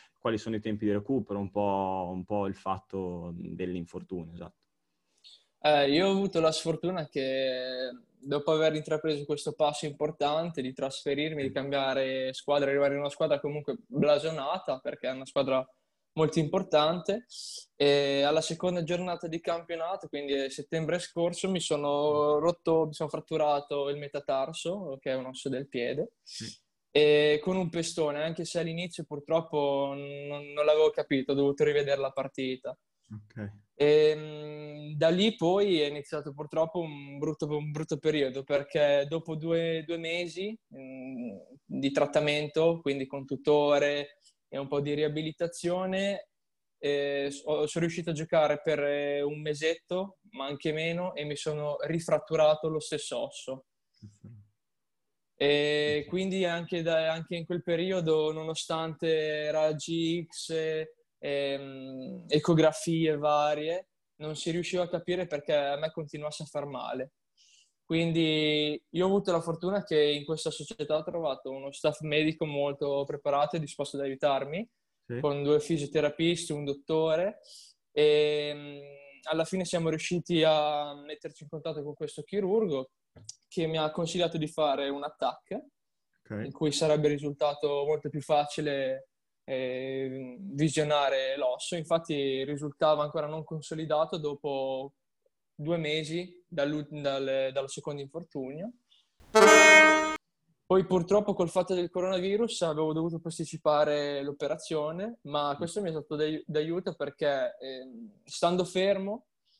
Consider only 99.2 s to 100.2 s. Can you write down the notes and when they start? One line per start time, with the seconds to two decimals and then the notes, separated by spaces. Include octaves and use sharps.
99.35 A3
99.40 G3
99.46 D#4